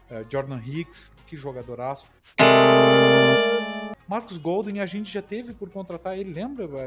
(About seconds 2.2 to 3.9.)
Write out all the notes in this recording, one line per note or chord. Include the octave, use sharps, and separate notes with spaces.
C3 G#3 A3 A#4 D5